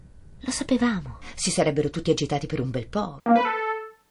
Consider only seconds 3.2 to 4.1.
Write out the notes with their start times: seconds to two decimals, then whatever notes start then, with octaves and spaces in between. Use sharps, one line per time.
3.26 A#3
3.36 B4
3.45 A4